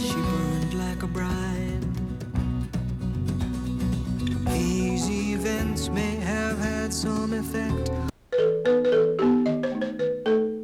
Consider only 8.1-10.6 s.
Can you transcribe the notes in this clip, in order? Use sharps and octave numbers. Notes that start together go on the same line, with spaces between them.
B4
E3 A4
B3 D#4 B4
B4
E3 A4
B3 D#4 G4
D#3 D#5
C5
A3 D#4
C5
D#3 B4
A3 D#4 A4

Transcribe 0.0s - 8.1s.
She burned like a bride. These events may have had some effect